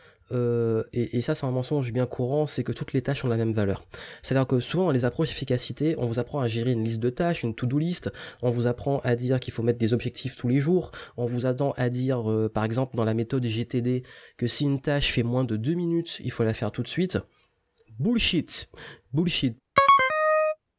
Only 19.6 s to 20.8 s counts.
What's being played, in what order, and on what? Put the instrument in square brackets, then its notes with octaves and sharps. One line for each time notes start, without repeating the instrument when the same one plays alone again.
[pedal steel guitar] C#5
C#6
C5
D#5